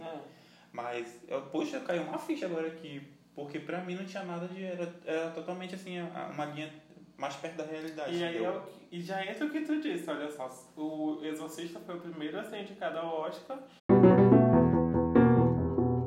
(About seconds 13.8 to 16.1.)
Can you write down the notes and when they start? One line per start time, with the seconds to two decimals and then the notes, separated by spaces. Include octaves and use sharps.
13.89 B2 G3
14.03 F#3
14.10 B2
14.18 G3
14.31 B2 A3
14.53 E2
14.73 E2
14.94 E2
15.15 B2 A#3
15.37 E2
15.57 F1
15.78 B2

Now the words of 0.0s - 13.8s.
É. Mas, eu, poxa, caiu uma ficha agora aqui, porque pra mim não tinha nada de. Era, era totalmente assim, uma linha mais perto da realidade. E aí é o que- e já entra o que tu disse, olha só, o Exorcista foi o primeiro a ser indicado ao Oscar